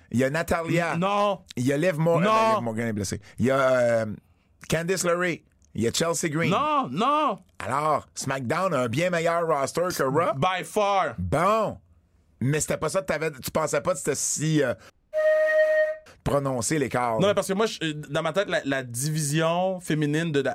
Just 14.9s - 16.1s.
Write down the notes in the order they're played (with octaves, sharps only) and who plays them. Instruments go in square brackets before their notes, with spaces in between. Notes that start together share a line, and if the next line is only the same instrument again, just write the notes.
[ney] D#5